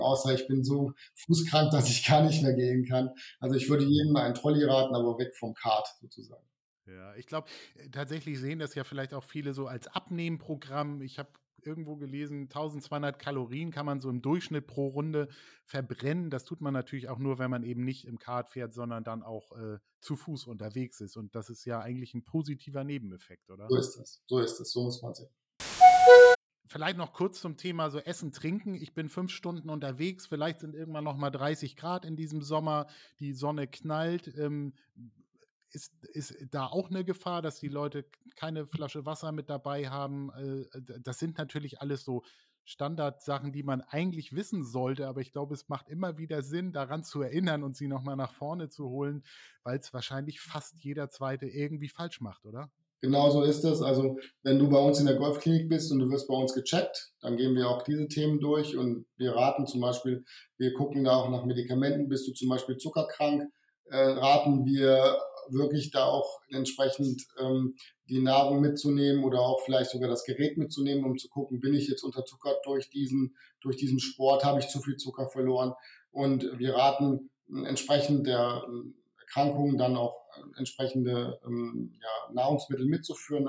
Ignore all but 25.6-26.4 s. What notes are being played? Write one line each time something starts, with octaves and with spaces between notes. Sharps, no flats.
F#5
B4